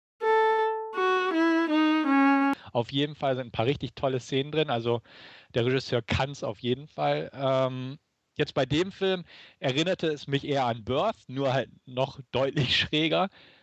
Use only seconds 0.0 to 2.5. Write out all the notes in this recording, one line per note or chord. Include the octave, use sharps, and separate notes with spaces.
A4
F#4
E4
D#4
C#4